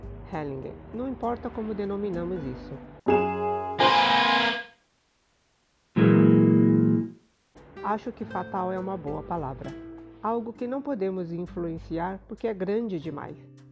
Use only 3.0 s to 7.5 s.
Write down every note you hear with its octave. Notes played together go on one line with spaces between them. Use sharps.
F#2 G#4 E7
A#3 B4 C5 G#5
A#2 E3 F#3 G#3 A#3